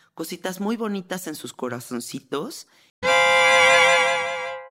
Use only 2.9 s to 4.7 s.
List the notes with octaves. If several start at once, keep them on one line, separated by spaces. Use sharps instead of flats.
C5 F5 G#5 B5 D6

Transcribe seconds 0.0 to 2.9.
cositas muy bonitas en sus corazoncitos